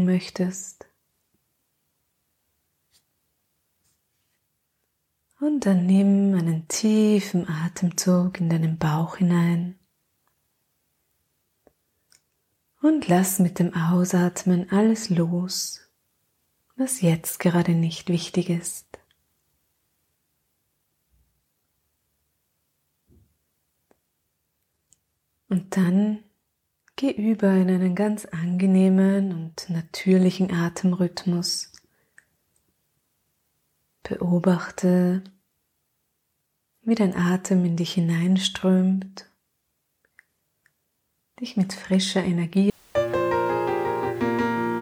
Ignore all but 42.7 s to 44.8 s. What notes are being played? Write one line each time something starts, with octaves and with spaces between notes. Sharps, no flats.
A#2 D5
F3 C5
F3 A#4
A#2 G#4
A#2 G4
A#2 A#4
A#2 G4
A#2 A#3
A#2 A#3
F3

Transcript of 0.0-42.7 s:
möchtest. Und dann nimm einen tiefen Atemzug in deinen Bauch hinein und lass mit dem Ausatmen alles los, was jetzt gerade nicht wichtig ist. Und dann Geh über in einen ganz angenehmen und natürlichen Atemrhythmus. Beobachte, wie dein Atem in dich hineinströmt, dich mit frischer Energie